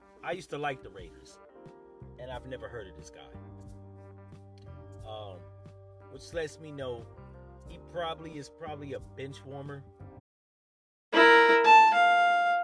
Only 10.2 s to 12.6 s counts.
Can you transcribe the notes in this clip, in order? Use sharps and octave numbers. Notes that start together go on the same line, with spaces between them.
E4 A#4
A5
F5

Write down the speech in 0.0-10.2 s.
I used to like the Raiders, and I've never heard of this guy. Um, which lets me know he probably is probably a bench warmer,